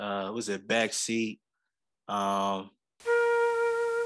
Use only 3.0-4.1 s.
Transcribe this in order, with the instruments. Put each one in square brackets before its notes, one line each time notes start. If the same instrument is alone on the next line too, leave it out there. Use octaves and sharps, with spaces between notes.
[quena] A#4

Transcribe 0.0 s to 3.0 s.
Uh was it backseat? Um